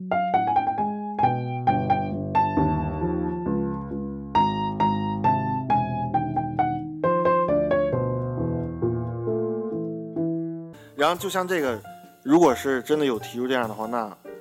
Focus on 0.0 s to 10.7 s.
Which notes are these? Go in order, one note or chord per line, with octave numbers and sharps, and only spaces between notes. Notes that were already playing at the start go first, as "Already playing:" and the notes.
Already playing: F#3
F5
A2 F#5
G#5
G5
G5
G#3 G#5
G#5
B2 G5
G1 G5
G5
G1
A5
D#2
F3
C#2
C#2
G#1 A#5
G#1 A#5
C3 A5
E1 G#5
D#3 G5
G5
D#3 F#5
F3 C5
C5
D2 D5
C#5
B2 C5
E2
A#2
A3
E3
E3